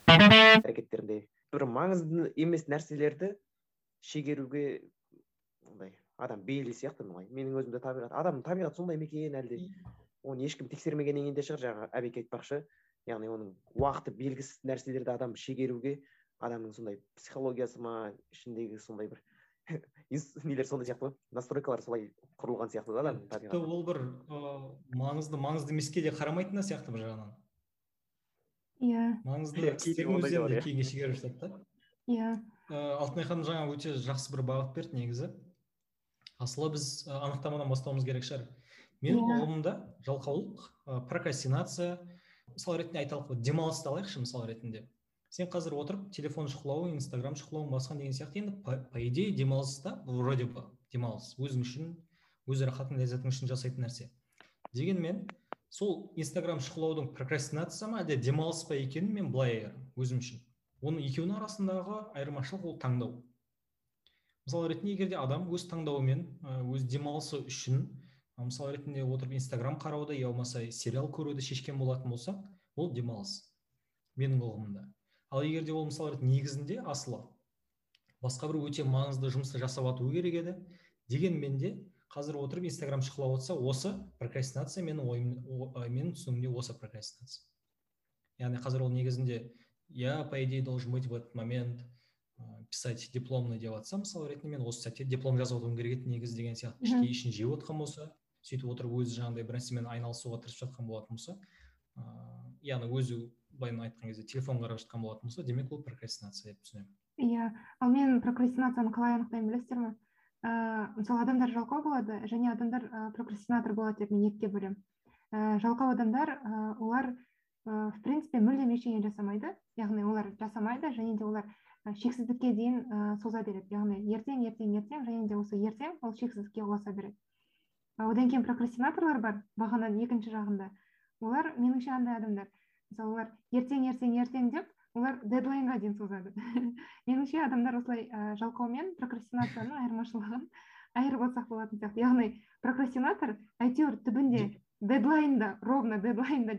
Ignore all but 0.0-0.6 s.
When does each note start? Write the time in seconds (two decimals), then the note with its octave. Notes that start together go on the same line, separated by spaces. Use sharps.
0.09 E3
0.20 G#3
0.31 A3